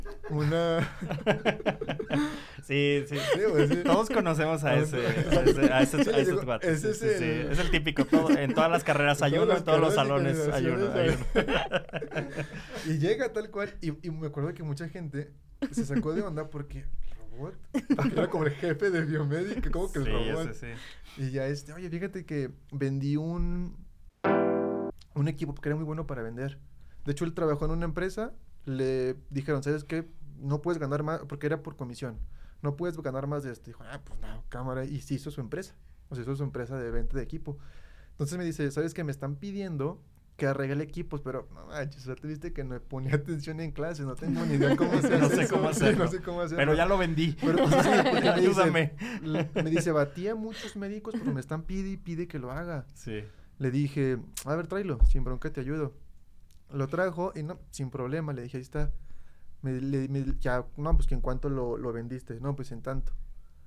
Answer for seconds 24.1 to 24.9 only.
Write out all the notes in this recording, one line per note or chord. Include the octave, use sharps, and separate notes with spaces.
G#2 E3 G3 B3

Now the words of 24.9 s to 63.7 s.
un equipo que era muy bueno para vender. De hecho, él trabajó en una empresa, le dijeron, ¿sabes qué? No puedes ganar más, porque era por comisión. No puedes ganar más de esto. Dijo, ah, pues no, cámara. Y se hizo su empresa. O sea, hizo su empresa de venta de equipo. Entonces me dice, ¿sabes qué? Me están pidiendo que arregle equipos, pero no manches, suerte viste que no ponía atención en clase, no tengo ni idea cómo se No sé cómo Sí, hacerlo. no sé cómo hacerlo. Pero ya lo vendí. Pero, sí, me Ayúdame. me dice, batí a muchos médicos, pero me están pide y pide que lo haga. Sí. Le dije, a ver, tráelo, sin bronca te ayudo. Lo trajo y no, sin problema, le dije, ahí está. Me, le- me- ya, no, pues que en cuánto lo, lo vendiste. No, pues en tanto.